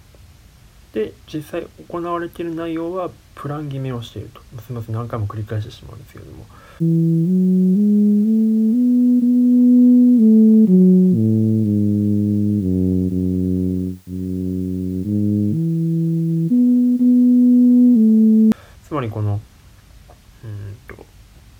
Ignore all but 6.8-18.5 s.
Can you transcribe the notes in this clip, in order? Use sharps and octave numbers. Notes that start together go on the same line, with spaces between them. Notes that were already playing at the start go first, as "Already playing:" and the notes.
Already playing: E3
F#3
G#3
A3
B3
B3
A3
F#3
A2
G#2
F#2
F#2
F#2
G#2
E3
B3
B3
A3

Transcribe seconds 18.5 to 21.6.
つまりこのうんと